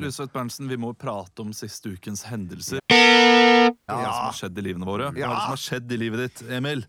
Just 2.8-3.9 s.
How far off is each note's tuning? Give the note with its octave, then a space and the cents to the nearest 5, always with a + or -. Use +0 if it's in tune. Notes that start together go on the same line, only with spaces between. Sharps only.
B3 -35 A#4 -40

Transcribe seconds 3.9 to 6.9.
Ja. Hva som har skjedd i livene våre. Hva er Ja. det som har skjedd i livet ditt, Emil?